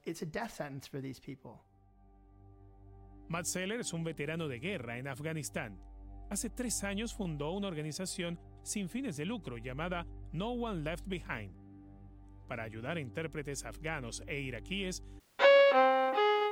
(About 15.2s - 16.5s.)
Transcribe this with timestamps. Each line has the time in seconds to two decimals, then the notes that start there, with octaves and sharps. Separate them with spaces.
15.39 C#5
15.74 C4
16.15 G#4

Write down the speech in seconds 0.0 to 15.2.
It's a death sentence for these people. Matt Seller es un veterano de guerra en Afganistán. Hace tres años fundó una organización sin fines de lucro llamada No One Left Behind para ayudar a intérpretes afganos e iraquíes